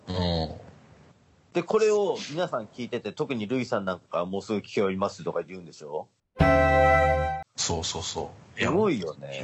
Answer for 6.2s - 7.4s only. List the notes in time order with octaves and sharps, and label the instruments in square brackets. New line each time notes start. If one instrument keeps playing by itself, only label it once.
[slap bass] D#2 D3 C#4 [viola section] C5 [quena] E5 [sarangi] G5